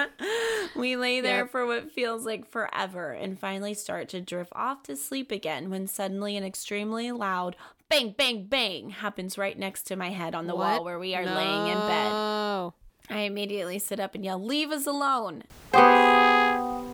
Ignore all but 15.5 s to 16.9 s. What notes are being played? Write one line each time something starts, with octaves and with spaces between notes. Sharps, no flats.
B3 G4 G#4 C5 F#5 G5 D#6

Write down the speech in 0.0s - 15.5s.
we lay there Yep. for what feels like forever and finally start to drift off to sleep again when suddenly an extremely loud bang, bang, bang happens right next to my head on the wall where we are laying in bed. No. I immediately sit up and yell, Leave us alone!